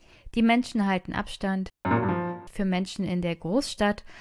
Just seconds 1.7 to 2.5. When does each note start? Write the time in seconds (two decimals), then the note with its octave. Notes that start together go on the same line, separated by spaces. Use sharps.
1.85 F#2
1.91 A#2
1.97 F#3
2.03 G2
2.09 F3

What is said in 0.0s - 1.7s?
Die Menschen halten Abstand.